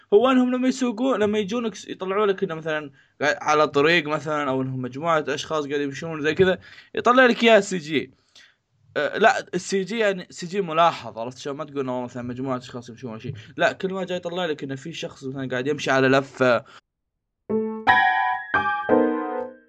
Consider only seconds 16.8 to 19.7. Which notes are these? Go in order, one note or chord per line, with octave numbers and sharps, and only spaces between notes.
A3
F#5 G5 A5 B5 G#6 A#6
G#5 D6 G6
B3 D#4 A4 A#4 C5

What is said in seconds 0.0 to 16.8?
هو أنهم لما يسوقون لما يجونك يطلعوا لك إنه مثلا قاعد على طريق مثلا أو إنهم مجموعة أشخاص قاعدين يمشون زي كذا يطلع لك اياها CG. آه، لا السي جي يعني سي جي ملاحظ عرفت شلون؟ ما تقول إنه مثلا مجموعة أشخاص يمشون ولا شيء. لا كل ما جاي يطلع لك إنه في شخص مثلا قاعد يمشي على لفة